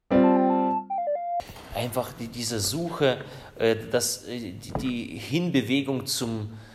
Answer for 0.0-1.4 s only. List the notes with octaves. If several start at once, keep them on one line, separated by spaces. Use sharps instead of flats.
G3 C4 F4
A5
G5
A5
G5
F5
D5
F5